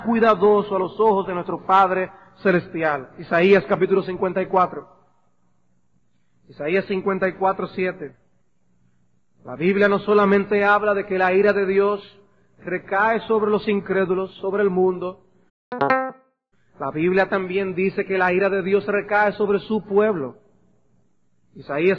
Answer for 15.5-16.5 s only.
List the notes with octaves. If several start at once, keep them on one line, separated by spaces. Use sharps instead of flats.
B3
C#3
C4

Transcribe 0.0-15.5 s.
cuidadoso a los ojos de nuestro Padre Celestial. Isaías capítulo 54. Isaías 54, 7. La Biblia no solamente habla de que la ira de Dios recae sobre los incrédulos, sobre el mundo,